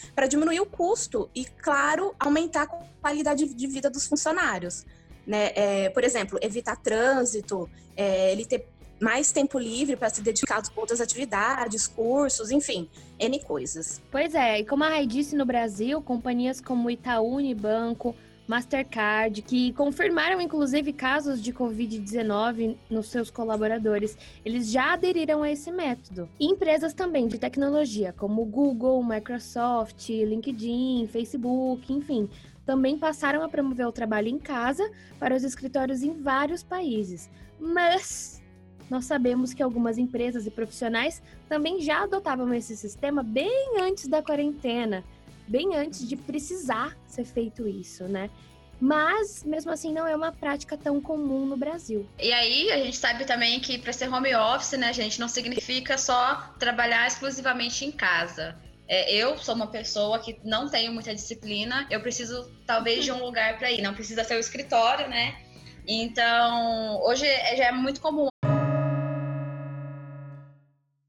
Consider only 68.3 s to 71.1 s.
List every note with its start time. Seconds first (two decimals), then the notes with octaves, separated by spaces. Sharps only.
68.43 C#3 D4 D#5